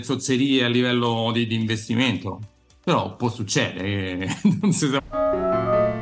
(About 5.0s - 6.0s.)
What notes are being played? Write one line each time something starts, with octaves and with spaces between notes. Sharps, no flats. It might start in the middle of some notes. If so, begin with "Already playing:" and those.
C#4 D#5
F#3
E5
A#2
D#5
A3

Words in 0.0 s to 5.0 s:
zozzerie a livello di, di investimento. Però può succedere, non si sa